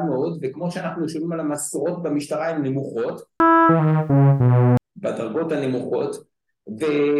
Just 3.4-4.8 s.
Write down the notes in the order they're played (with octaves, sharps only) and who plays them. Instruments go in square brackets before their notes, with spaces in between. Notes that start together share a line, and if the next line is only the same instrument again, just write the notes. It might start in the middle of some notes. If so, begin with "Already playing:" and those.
Already playing: [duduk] E4
[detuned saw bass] E3
D#3
C#3
B2